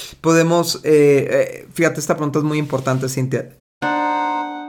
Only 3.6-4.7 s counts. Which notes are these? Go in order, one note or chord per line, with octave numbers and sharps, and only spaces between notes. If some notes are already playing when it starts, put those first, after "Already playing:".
D4 D#4 C5 F#5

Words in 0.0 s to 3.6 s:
Podemos, eh, eh, fíjate, esta pregunta es muy importante, Cintia.